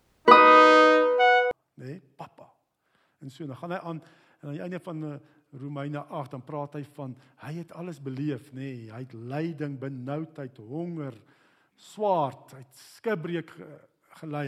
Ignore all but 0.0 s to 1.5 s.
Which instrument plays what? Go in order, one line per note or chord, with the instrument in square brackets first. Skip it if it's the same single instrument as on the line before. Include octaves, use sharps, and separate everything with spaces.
[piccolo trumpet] D#4 [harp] B4 D#6
[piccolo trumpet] F#5